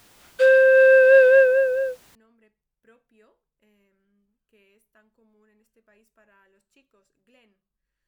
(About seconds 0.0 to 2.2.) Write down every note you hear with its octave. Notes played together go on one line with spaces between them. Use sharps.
C5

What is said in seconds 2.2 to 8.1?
nombre propio em, que es tan común en este país para los chicos, Glen.